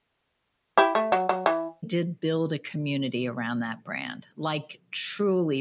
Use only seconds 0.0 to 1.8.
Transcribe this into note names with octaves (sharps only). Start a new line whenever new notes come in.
E4 G4
A3
F#3
F#3
E3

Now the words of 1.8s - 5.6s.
did build a community around that brand, like truly